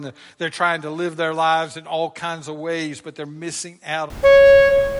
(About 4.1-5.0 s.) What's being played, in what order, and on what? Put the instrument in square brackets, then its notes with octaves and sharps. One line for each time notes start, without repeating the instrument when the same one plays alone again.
[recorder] C#5